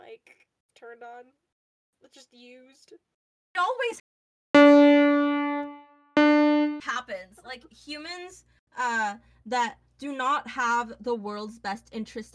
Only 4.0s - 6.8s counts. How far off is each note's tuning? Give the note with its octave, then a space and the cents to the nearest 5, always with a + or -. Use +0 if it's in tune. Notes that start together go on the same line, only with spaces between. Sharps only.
D4 -30
D4 +20